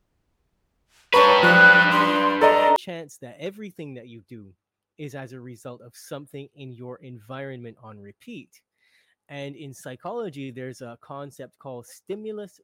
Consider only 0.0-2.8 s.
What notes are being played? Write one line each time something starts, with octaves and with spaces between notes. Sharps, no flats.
D4 B4 C#5 A5 A#5 C#6
F3 F#6
C6
A4 D5 D#5 A#5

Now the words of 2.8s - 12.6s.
chance that everything that you do is as a result of something in your environment on repeat. And in psychology, there's a concept called stimulus